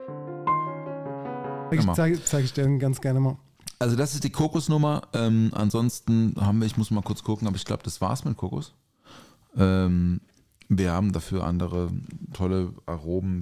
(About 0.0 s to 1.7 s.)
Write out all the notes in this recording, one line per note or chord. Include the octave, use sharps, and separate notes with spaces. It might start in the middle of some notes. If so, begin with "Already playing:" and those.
Already playing: C4
D3
F4
D#3 C6
C#4
C#4
C#3
B3
C#3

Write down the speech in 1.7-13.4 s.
zeige mal. zeig, zeig ich dir ganz gerne mal. Also das ist die Kokosnummer. Ähm, ansonsten haben wir, ich muss mal kurz gucken, aber ich glaube, das war's mit Kokos. Ähm, wir haben dafür andere tolle Aromen.